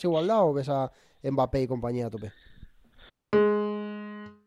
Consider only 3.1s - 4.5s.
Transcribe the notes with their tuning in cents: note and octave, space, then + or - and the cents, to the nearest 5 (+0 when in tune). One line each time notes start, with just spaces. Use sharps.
G#3 +5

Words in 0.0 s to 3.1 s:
igualdad o ves a Mbappé y compañía a tope?